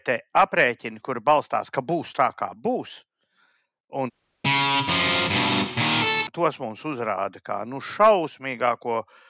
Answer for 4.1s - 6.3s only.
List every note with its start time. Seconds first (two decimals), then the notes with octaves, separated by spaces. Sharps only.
4.45 C#3
4.88 F#2 F3
5.30 G2 B2
5.77 A#2 D#3
6.02 A4